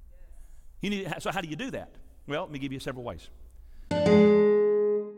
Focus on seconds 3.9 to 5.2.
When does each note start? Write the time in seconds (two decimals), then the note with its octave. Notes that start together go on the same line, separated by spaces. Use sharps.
3.91 D4
4.06 G#3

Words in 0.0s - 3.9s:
You need, so, how do you do that? Well, let me give you several ways.